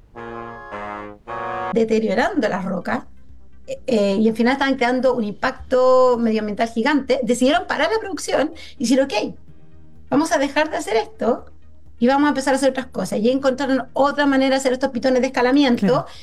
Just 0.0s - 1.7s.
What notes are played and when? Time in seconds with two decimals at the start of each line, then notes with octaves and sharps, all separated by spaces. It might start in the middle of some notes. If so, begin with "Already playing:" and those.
0.16 A#2 F4 G#4 C#5
0.72 G#2
1.27 A#2 F#3 B3 F#4 C#5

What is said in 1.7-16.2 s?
deteriorando las rocas eh, y al final estaban creando un impacto medioambiental gigante, decidieron parar la producción y decir, ok, vamos a dejar de hacer esto y vamos a empezar a hacer otras cosas. Y encontraron otra manera de hacer estos pitones de escalamiento